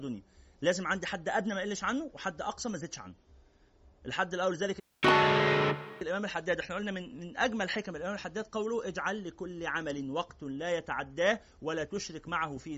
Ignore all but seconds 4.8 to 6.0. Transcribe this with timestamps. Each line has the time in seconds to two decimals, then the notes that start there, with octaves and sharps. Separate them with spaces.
5.04 D3 G#3 F#4 A5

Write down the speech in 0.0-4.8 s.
دنيا. لازم عندي حد أدنى ما يقلش عنه وحد أقصى ما زدش عنه. الحد الأول ذلك